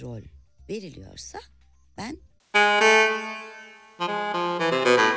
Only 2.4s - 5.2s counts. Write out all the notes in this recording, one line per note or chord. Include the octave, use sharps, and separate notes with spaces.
G#3
A3
F3
G#3
F3
E3
C3
B2
A2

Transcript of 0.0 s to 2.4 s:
rol veriliyorsa ben